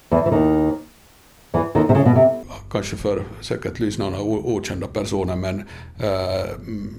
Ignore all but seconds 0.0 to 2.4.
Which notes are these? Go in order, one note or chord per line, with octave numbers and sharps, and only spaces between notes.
E2 E3
E3
D#2 D#3
E2 E3
D#2 D#3
C3
C#3
B2
C3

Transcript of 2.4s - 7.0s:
kanske för säkert lyssnarna okända personer men äh,